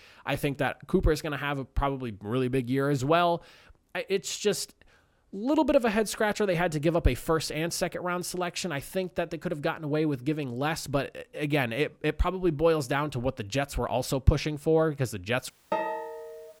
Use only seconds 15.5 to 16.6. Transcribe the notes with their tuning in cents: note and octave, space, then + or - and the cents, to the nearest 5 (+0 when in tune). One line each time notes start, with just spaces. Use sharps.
A#4 -25 D#5 +25 A5 -10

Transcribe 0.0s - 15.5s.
I think that Cooper is going to have a probably really big year as well. It's just little bit of a head scratcher. They had to give up a first and second round selection. I think that they could have gotten away with giving less, but uh, again, it, it probably boils down to what the Jets were also pushing for because the Jets